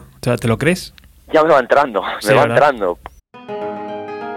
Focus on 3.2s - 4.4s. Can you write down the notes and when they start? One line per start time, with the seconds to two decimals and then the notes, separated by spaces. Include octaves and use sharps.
3.34 B3
3.48 G#3
3.61 G#2
3.76 G#3
3.88 G5
4.08 G#4
4.21 A#3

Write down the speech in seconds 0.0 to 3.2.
O sea, ¿te lo crees? Ya me va entrando, me va ¿verdad? entrando,